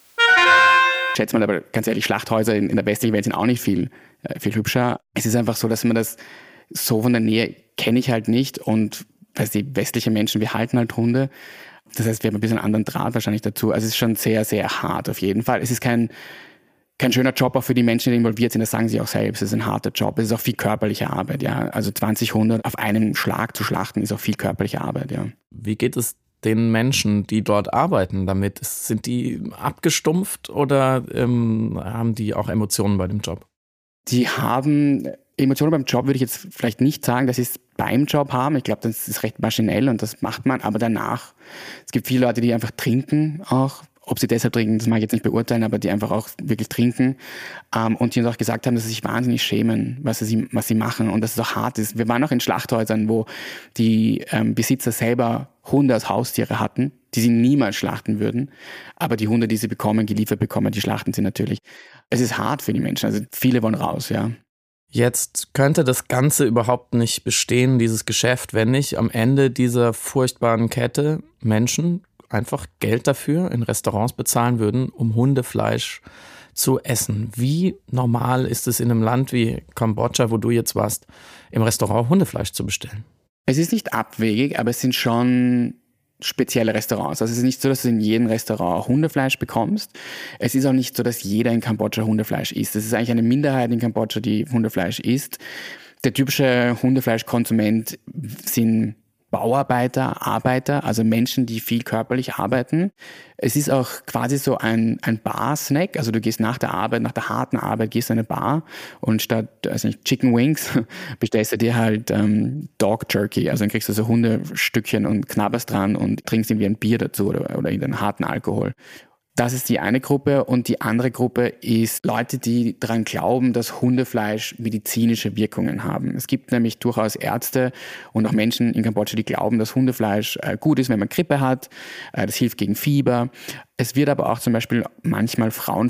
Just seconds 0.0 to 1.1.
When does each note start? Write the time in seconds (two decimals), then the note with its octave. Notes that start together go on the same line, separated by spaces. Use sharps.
0.19 A#4
0.28 F#5
0.37 F4
0.46 C5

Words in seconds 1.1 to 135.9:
schätze mal aber ganz ehrlich, Schlachthäuser in, in der westlichen Welt sind auch nicht viel äh, viel hübscher. Es ist einfach so, dass man das so von der Nähe kenne ich halt nicht und weil die westliche Menschen, wir halten halt Hunde. Das heißt, wir haben ein bisschen anderen Draht wahrscheinlich dazu. Also es ist schon sehr, sehr hart auf jeden Fall. Es ist kein, kein schöner Job auch für die Menschen, die involviert sind. Das sagen sie auch selbst. Es ist ein harter Job. Es ist auch viel körperliche Arbeit, ja. Also 20 Hunde auf einem Schlag zu schlachten ist auch viel körperliche Arbeit, ja. Wie geht es den Menschen, die dort arbeiten damit? Sind die abgestumpft oder ähm, haben die auch Emotionen bei dem Job? Die haben Emotionen beim Job, würde ich jetzt vielleicht nicht sagen, dass sie es beim Job haben. Ich glaube, das ist recht maschinell und das macht man. Aber danach, es gibt viele Leute, die einfach trinken auch. Ob sie deshalb trinken, das mag ich jetzt nicht beurteilen, aber die einfach auch wirklich trinken. Ähm, und die uns auch gesagt haben, dass sie sich wahnsinnig schämen, was sie, was sie machen und dass es auch hart ist. Wir waren auch in Schlachthäusern, wo die ähm, Besitzer selber Hunde als Haustiere hatten, die sie niemals schlachten würden. Aber die Hunde, die sie bekommen, geliefert bekommen, die schlachten sie natürlich es ist hart für die Menschen. Also viele wollen raus, ja. Jetzt könnte das Ganze überhaupt nicht bestehen, dieses Geschäft, wenn nicht am Ende dieser furchtbaren Kette Menschen einfach Geld dafür in Restaurants bezahlen würden, um Hundefleisch zu essen. Wie normal ist es in einem Land wie Kambodscha, wo du jetzt warst, im Restaurant Hundefleisch zu bestellen? Es ist nicht abwegig, aber es sind schon spezielle Restaurants. Also es ist nicht so, dass du in jedem Restaurant Hundefleisch bekommst. Es ist auch nicht so, dass jeder in Kambodscha Hundefleisch isst. Es ist eigentlich eine Minderheit in Kambodscha, die Hundefleisch isst. Der typische Hundefleischkonsument sind Bauarbeiter, Arbeiter, also Menschen, die viel körperlich arbeiten. Es ist auch quasi so ein, ein Bar-Snack. Also du gehst nach der Arbeit, nach der harten Arbeit, gehst in eine Bar und statt also Chicken Wings bestellst du dir halt ähm, Dog Jerky. Also dann kriegst du so Hundestückchen und knabberst dran und trinkst irgendwie ein Bier dazu oder, oder irgendeinen harten Alkohol. Das ist die eine Gruppe und die andere Gruppe ist Leute, die daran glauben, dass Hundefleisch medizinische Wirkungen haben. Es gibt nämlich durchaus Ärzte und auch Menschen in Kambodscha, die glauben, dass Hundefleisch äh, gut ist, wenn man Grippe hat. Äh, das hilft gegen Fieber. Es wird aber auch zum Beispiel manchmal Frauen